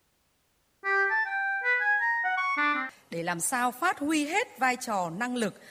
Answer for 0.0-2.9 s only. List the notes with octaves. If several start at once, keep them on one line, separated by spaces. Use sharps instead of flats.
G4
A5
G5
B4
G#5
A#5
F#5
C#6
D4
C4